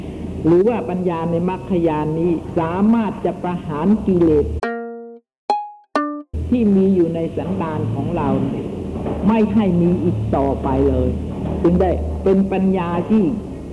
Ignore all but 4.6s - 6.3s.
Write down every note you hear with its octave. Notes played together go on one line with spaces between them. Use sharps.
A#3
G#5
D4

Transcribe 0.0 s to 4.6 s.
หรือว่าปัญญาในมรรคยานนี้สามารถจะประหารกิเลส